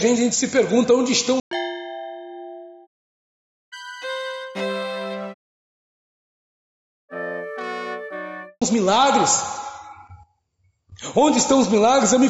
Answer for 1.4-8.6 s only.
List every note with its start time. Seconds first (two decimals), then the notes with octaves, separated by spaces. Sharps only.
1.51 F4 E5 G5
3.72 B5 F#6 G6
4.02 C5
4.55 G3 C5 E5
7.12 F3 C4 A4 D5 D#5
7.57 F#3 B3 F#4
8.10 F#3 D#4 F#4 D5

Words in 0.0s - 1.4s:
gente, a gente se pergunta onde estão